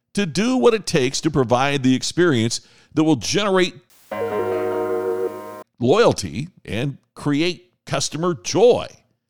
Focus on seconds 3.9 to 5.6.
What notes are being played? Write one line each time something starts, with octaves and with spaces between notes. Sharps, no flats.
G#2 C#5
A#4
G#2 G#4
F#4 A#4
D#4
D#4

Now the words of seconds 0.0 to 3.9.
to do what it takes to provide the experience that will generate